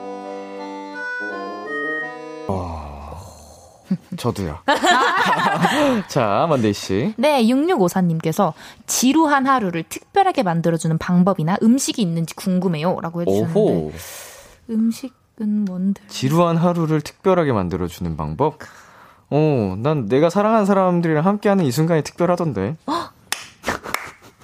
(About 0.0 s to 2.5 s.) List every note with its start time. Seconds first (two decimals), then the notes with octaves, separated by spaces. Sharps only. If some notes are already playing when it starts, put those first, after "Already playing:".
Already playing: G2 B3
0.23 G3
0.58 D4
0.94 B4
1.20 G#2
1.30 G2 F4
1.48 G#2
1.66 D3 D#5
1.84 D#3
2.01 D#3 B3